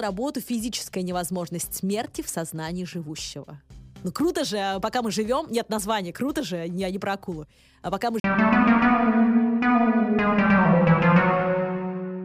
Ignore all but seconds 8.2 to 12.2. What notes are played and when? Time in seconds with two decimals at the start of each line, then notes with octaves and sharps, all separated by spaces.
8.24 G3
8.38 A3
8.53 B3
8.67 A#3
8.82 B3
8.94 A#3
9.07 A3
9.18 A#3
9.62 B3
9.75 A#3
9.87 A3
9.99 G#3
10.19 G#3
10.38 G3
10.50 G3
10.58 F#3
10.65 E3
10.72 F3
10.87 E3
11.02 F3
11.16 F#3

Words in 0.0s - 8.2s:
работу «Физическая невозможность смерти в сознании живущего». Ну, круто же, пока мы живем, нет названия, круто же, я не про акулу, а пока мы